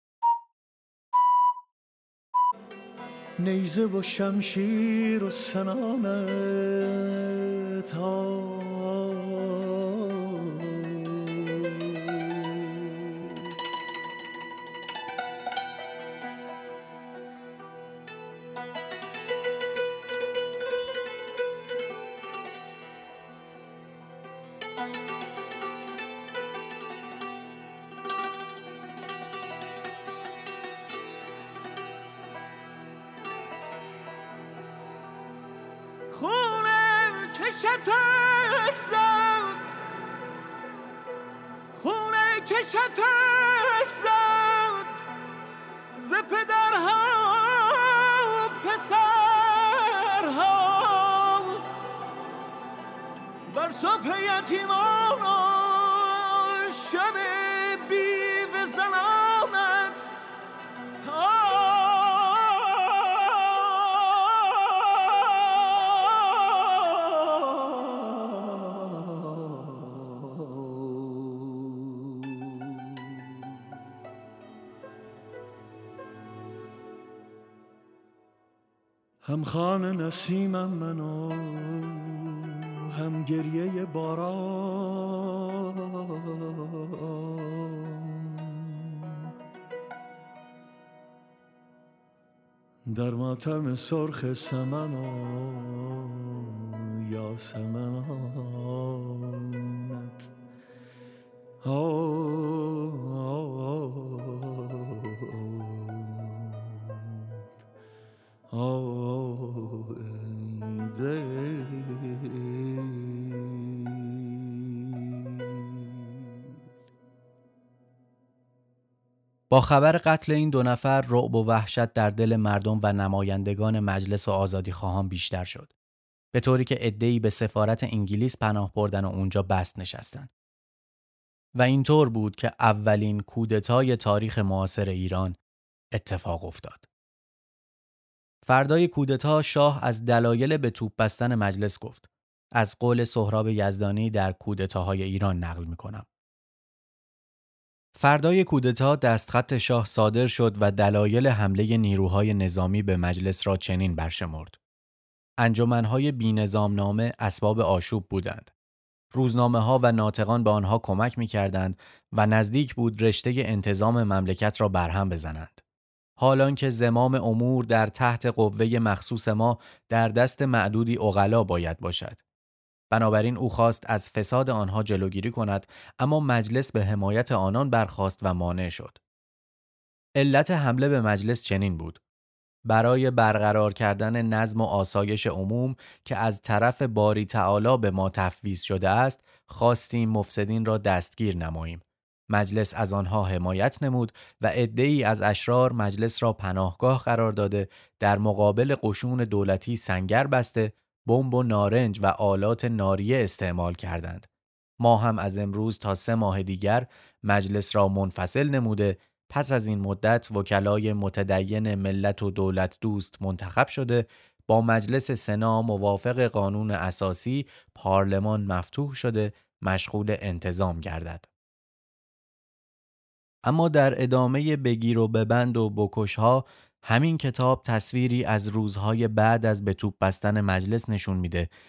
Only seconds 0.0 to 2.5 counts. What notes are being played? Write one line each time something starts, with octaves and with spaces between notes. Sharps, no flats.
A#5
B5
B5